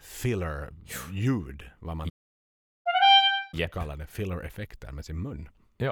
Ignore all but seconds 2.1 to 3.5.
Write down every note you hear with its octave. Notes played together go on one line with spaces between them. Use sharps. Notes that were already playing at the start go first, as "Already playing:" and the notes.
F5
F#5
G5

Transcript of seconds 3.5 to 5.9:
Japp. kallar det. Filler-effekter med sin mun. Ja,